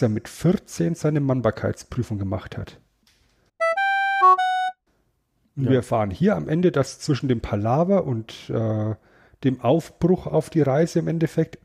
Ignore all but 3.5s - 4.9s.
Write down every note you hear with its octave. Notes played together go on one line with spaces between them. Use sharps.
E5
G5
F#4
F#5